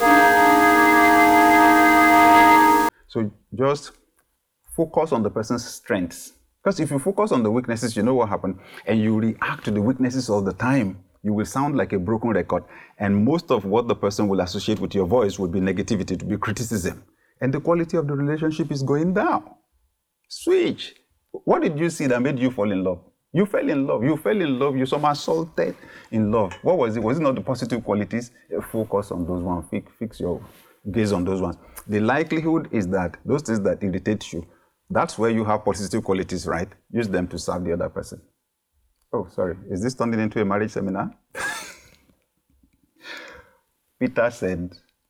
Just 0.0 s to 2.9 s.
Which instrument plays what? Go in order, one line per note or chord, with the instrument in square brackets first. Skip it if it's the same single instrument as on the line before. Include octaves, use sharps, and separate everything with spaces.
[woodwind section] A#3 D4 D#4 G#4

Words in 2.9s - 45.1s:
So just focus on the person's strengths. Because if you focus on the weaknesses, you know what happened, and you react to the weaknesses all the time, you will sound like a broken record. And most of what the person will associate with your voice will be negativity, to be criticism. And the quality of the relationship is going down. Switch. What did you see that made you fall in love? You fell in love. You fell in love. You somersaulted in love. What was it? Was it not the positive qualities? Focus on those ones. Fix, fix your gaze on those ones. The likelihood is that those things that irritate you, that's where you have positive qualities, right? Use them to serve the other person. Oh, sorry. Is this turning into a marriage seminar? Peter said